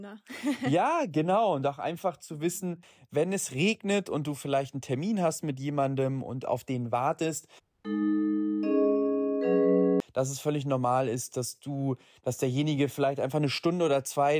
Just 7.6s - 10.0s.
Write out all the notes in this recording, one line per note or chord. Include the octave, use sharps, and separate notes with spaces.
G#3 D#4 A4
C#4 G#4 D#5
F#3 C#4 G#4 B4